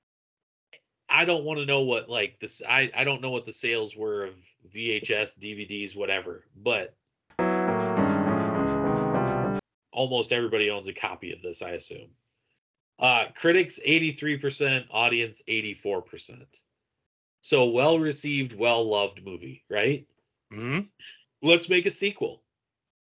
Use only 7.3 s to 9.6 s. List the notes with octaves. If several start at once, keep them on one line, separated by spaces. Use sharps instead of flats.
F#3 B3 E4
A2 F#3 A#3
G2 D#3 G#3 C#4
A2 F3 G#3 C#4
C#2 C#3 E3 G#3
C3 D#3 G#3 B3
C2 B2 G3 C4 F4
D3 G3